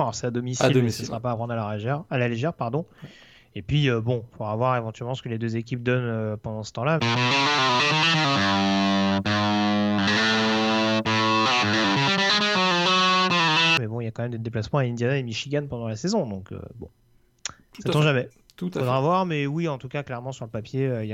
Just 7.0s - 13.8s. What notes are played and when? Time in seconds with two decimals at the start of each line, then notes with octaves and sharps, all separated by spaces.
7.02 A#2
7.16 B2
7.31 C#3
7.46 D3
7.58 C3
7.69 B2
7.80 D3
7.91 D#3
8.03 E3
8.14 D#3
8.25 C#3
8.36 G2
9.26 G#2
9.98 G2
10.07 G#2
10.16 A2
11.06 A2
11.46 C3
11.51 B2
11.62 G#2
11.73 A2
11.84 G2
11.96 C#3
12.07 G3
12.18 G3
12.29 G#3
12.41 G#3
12.55 F#3
12.71 F3
12.86 F#3
13.31 F3
13.40 E3
13.48 D#3
13.56 E3